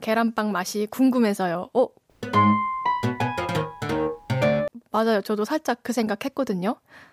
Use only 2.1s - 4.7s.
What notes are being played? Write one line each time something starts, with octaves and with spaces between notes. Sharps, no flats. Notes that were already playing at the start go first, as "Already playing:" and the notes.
B3
G#2 G#3 C6
B5
B2 B3
B2 B3 G#5
F2 F3
F3
D#2 D#3
D3
D#2 D#3
C3
D2 D3 D5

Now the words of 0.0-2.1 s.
계란빵 맛이 궁금해서요. 어,